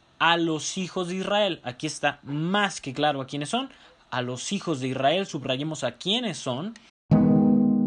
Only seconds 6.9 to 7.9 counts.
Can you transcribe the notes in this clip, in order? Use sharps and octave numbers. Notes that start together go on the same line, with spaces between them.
D#3 G#3 B3